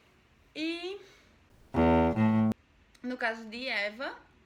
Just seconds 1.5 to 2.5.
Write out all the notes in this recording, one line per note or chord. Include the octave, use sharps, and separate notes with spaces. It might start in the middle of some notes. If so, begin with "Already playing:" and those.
E2
A2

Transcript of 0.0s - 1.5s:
E